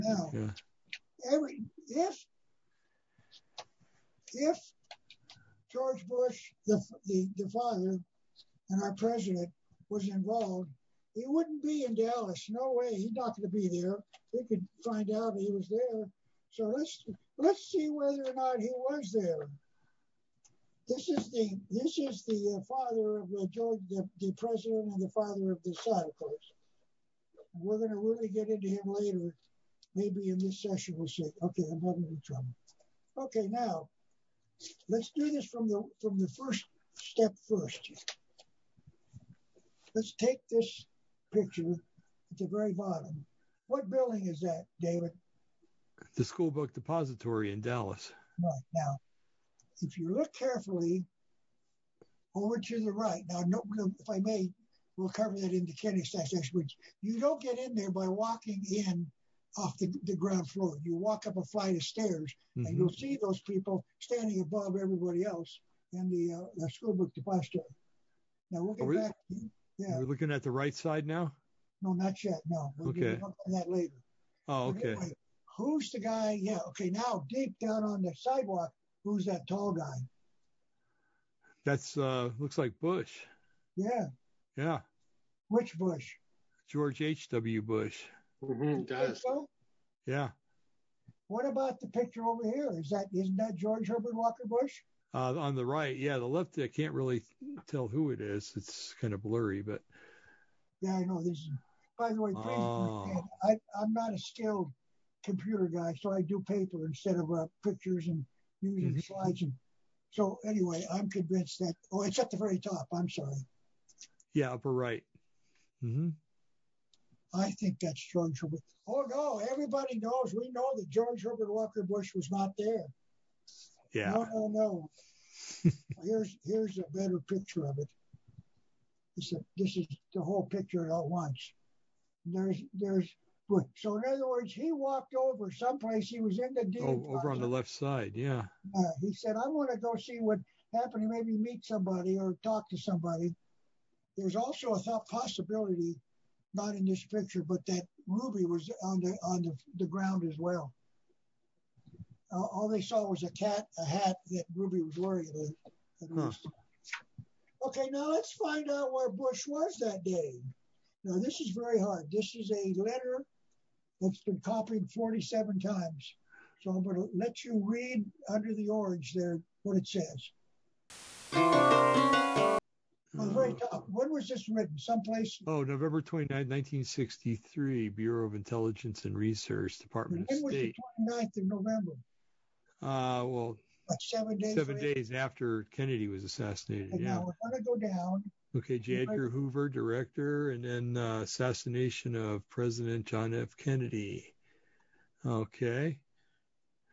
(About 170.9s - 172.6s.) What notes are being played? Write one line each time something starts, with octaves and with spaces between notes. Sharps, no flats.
E3 F4 C5 D6
C3 D4 C#6
A#4 C5
C4 C#4
B4 F5 F#5
G3 A3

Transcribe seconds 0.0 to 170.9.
Now, yeah. every if if George Bush, the, the the father, and our president was involved, he wouldn't be in Dallas. No way. He's not going to be there. We could find out he was there. So let's let's see whether or not he was there. This is the this is the uh, father of the George, the, the president, and the father of the son, of course. We're going to really get into him later. Maybe in this session we'll see. Okay, I'm having any trouble. Okay, now let's do this from the from the first step first. Let's take this picture at the very bottom. What building is that, David? The school book depository in Dallas. Right now, if you look carefully over to the right, now, no, if I may, we'll cover that in the Kennedy section. But you don't get in there by walking in off the, the ground floor. You walk up a flight of stairs, Mhm. and you'll see those people standing above everybody else in the, uh, the school book depository. Now we'll get we- back. Yeah, We're looking at the right side now. no, not yet. No, we'll Okay. that later. Oh, okay. anyway, who's the guy? Yeah, okay. Now deep down on the sidewalk, who's that tall guy? That's uh looks like Bush. Yeah, Yeah. which Bush? George H. W. Bush. Mm-hmm, does. So, Yeah. what about the picture over here? Is that isn't that George Herbert Walker Bush? Uh, on the right, yeah, the left, I can't really tell who it is. It's kind of blurry, but Yeah, I know this. Is, by the way, please Oh. I, I'm not a skilled computer guy, so I do paper instead of uh, pictures and using Mhm. slides. And so anyway, I'm convinced that. Oh, it's at the very top. I'm sorry. yeah, upper right. hmm I think that's George Herbert. Oh no, everybody knows. We know that George Herbert Walker Bush was not there. Yeah. no, no. No. here's here's a better picture of it. This is, this is the whole picture at once. There's there's so in other words, he walked over someplace. He was in the Oh, over on the left side. Yeah. He said, "I want to go see what happened. Maybe meet somebody or talk to somebody." There's also a thought possibility, not in this picture, but that Ruby was on the on the, the ground as well. Uh, all they saw was a cat, a hat that Ruby was wearing. At, at Huh. least. Okay, now let's find out where Bush was that day. Now this is very hard. This is a letter that's been copied 47 times. So I'm going to let you read under the orange there what it says.